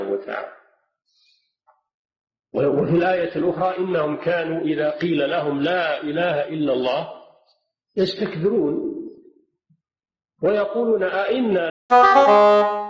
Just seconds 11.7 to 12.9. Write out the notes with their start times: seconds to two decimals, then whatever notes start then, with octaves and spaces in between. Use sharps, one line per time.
11.91 B3
12.03 G4
12.15 C#4
12.26 G#3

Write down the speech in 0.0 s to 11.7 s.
وتعالى. وفي الآية الأخرى إنهم كانوا إذا قيل لهم لا إله إلا الله يستكبرون ويقولون أئنا